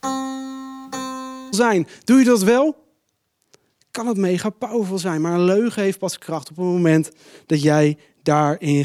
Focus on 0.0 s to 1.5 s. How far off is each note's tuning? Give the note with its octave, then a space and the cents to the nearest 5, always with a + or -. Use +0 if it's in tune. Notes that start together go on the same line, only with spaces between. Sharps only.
C4 +25
C4 -5